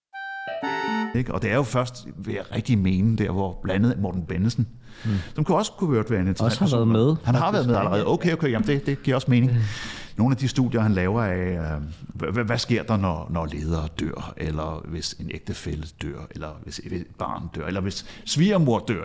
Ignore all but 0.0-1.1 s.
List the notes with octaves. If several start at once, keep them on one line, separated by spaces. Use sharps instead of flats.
G5
D5 E5
C#4 G4 A4 F#5 A#5
A3 G4